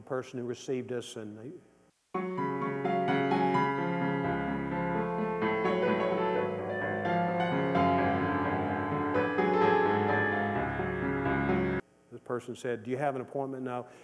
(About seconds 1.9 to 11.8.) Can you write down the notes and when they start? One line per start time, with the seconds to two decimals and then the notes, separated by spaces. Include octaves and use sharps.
2.14 F#3 C#6
2.38 C#3 B5
2.61 C#3 C#6
2.84 F#3 F5
3.08 C#3 F#5
3.31 F#3 G#5
3.54 C#3 B5
3.78 F3
4.01 C#3
4.24 C#2
4.48 C#3
4.71 F3
4.94 A3
5.18 A3
5.41 A2
5.64 F#3 C#5
5.82 B4
5.87 A2
6.00 C#5
6.11 F#3
6.17 A4
6.35 G#1 B4
6.58 G#1
6.69 D5
6.81 G#1
7.05 F3 F5
7.28 F3
7.40 F#5
7.52 C#3
7.75 F#2 F5
7.98 G#1
8.21 D3
8.45 G#1
8.68 D3
8.91 D3
9.14 A1 B4
9.38 F#3 G#4
9.53 A4
9.61 A1 G#4
9.85 G#2 A4
10.08 A1 D5
10.32 G#2 F5
10.55 C#2
10.79 F#3
11.02 C#3
11.25 C#2
11.49 F#3